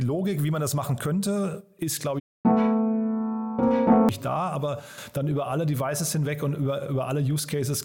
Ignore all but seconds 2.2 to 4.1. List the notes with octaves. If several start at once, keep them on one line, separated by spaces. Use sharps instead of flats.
A3 B3
A#3 C4
A3 B3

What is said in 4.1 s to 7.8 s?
ich, da, aber dann über alle Devices hinweg und über, über alle Use Cases